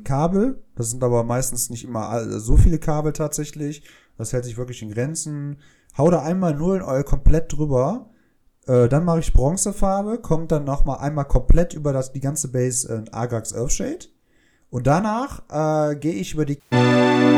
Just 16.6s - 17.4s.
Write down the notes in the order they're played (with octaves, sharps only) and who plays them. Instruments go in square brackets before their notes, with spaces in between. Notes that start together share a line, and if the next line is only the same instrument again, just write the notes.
[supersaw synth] B2 B3 D4 A5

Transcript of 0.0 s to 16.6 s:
Kabel. Das sind aber meistens nicht immer so viele Kabel tatsächlich. Das hält sich wirklich in Grenzen. Hau da einmal Nullenöl komplett drüber äh, dann mache ich Bronzefarbe, kommt dann noch mal einmal komplett über das, die ganze Base in Agrax Earthshade. Und danach äh, gehe ich über die